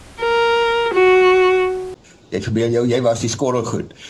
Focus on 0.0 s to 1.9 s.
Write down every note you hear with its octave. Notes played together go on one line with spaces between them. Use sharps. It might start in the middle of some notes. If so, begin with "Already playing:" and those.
A#4
F#4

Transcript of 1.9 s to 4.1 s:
jy verbeel jou jy was die skorrelgoed.